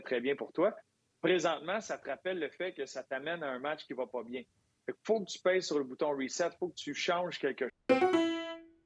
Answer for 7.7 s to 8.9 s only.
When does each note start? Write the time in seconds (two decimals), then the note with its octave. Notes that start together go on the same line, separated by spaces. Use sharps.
7.89 C4
8.01 F#4
8.13 E4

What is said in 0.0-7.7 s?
très bien pour toi, présentement, ça te rappelle le fait que ça t'amène à un match qui va pas bien. Il faut que tu pèses sur le bouton reset, il faut que tu changes quelque